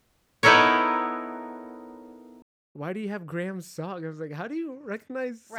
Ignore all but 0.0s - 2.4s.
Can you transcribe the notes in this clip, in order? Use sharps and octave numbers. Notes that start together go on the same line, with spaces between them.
B3 D#4 E4 A4 A#4 C#5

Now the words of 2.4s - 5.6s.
Why do you have Graham's sock? I was like, how do you recognize Right.